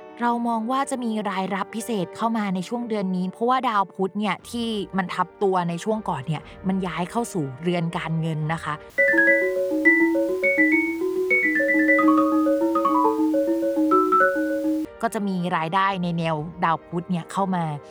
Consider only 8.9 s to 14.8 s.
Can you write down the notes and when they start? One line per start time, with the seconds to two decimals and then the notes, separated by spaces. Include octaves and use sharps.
8.98 C#5 B6
9.08 A6
9.13 E4 G#6
9.27 C#5 B6
9.41 F#4
9.56 C#5
9.71 D#4
9.85 E4 B6
10.00 E4
10.15 C#5
10.29 F#4
10.43 C#5 C#7
10.58 D#4 B6
10.72 E4 C#7
10.87 E4
11.01 F#4
11.16 F#4
11.31 B4 C#7
11.43 D#4 B6
11.55 C#5 A6
11.68 B6
11.74 D#4
11.79 A6
11.88 C#5 B6
11.99 D#6
12.03 D#4 C#6
12.18 C#5 D#6
12.32 D#4
12.46 C#5
12.61 E4
12.75 C#5 D#6
12.85 C#6
12.89 D#4
12.94 B5
13.04 A4 A5
13.18 D#4
13.34 C#5
13.48 E4
13.62 C#5
13.76 D#4
13.91 F#4 E6
14.06 F#4
14.12 E6
14.20 C#5 F#6
14.35 D#4
14.50 C#5
14.64 D#4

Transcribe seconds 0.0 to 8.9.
เรามองว่าจะมีรายรับพิเศษเข้ามาในช่วงเดือนนี้ เพราะว่าดาวพุธเนี่ยที่มันทับตัวในช่วงก่อนเนี่ยมันย้ายเข้าสู่เรือนการเงินนะคะ